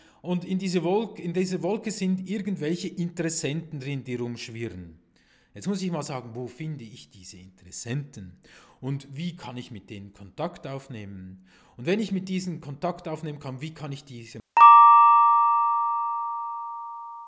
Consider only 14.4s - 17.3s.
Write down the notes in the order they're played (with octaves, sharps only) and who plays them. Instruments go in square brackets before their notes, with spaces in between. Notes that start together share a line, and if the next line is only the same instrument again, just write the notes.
[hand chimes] A#5 D6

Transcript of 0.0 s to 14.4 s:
und in, diese Wolke, in dieser Wolke sind irgendwelche Interessenten drin, die rumschwirren. Jetzt muss ich mal sagen, wo finde ich diese Interessenten und wie kann ich mit denen Kontakt aufnehmen? Und wenn ich mit diesen Kontakt aufnehmen kann, wie kann ich diese